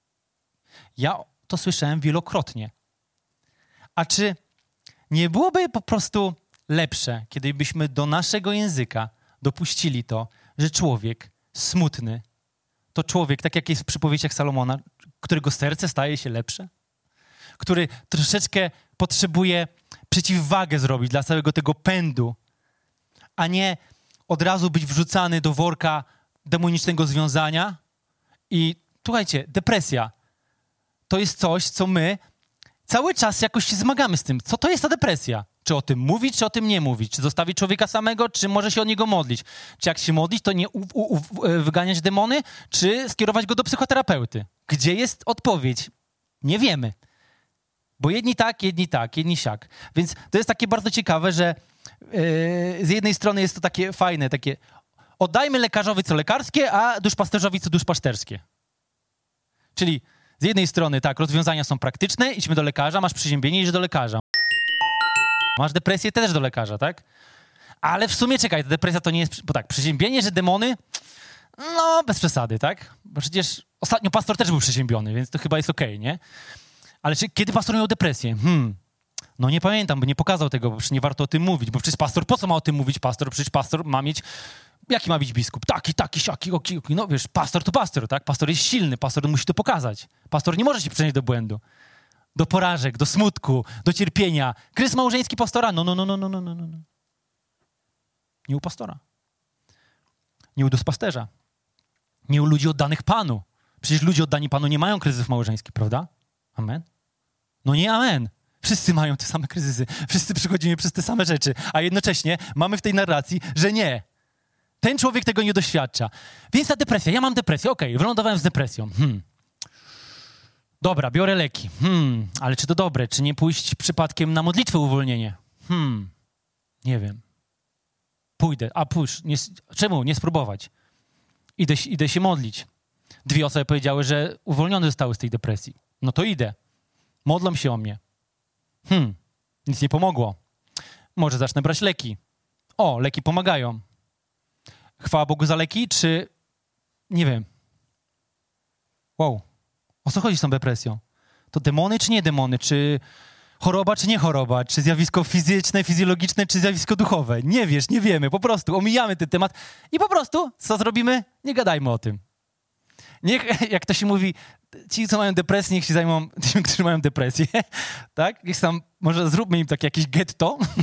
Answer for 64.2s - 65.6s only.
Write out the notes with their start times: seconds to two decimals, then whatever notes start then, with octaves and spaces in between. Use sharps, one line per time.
64.34 A#6
64.51 F7
64.68 F#7
64.81 A5
65.01 F6
65.16 E7
65.41 G7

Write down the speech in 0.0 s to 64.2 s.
Ja to słyszałem wielokrotnie. A czy nie byłoby po prostu lepsze, kiedybyśmy do naszego języka dopuścili to, że człowiek smutny to człowiek, tak jak jest w przypowieściach Salomona, którego serce staje się lepsze? Który troszeczkę potrzebuje przeciwwagę zrobić dla całego tego pędu, a nie od razu być wrzucany do worka demonicznego związania. I słuchajcie, depresja to jest coś, co my cały czas jakoś się zmagamy z tym. Co to jest ta depresja? Czy o tym mówić, czy o tym nie mówić? Czy zostawić człowieka samego, czy może się o niego modlić? Czy jak się modlić, to nie u, u, u, wyganiać demony, czy skierować go do psychoterapeuty? Gdzie jest odpowiedź? Nie wiemy. Bo jedni tak, jedni tak, jedni siak. Więc to jest takie bardzo ciekawe, że yy, z jednej strony jest to takie fajne, takie oddajmy lekarzowi co lekarskie, a duszpasterzowi co duszpasterskie. Czyli z jednej strony, tak, rozwiązania są praktyczne, idźmy do lekarza, masz przeziębienie, idziesz do lekarza,